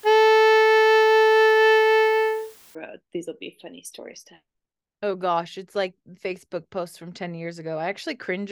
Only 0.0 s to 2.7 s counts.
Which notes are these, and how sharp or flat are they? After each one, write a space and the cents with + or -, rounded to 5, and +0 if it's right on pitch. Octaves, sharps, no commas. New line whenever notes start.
A4 -5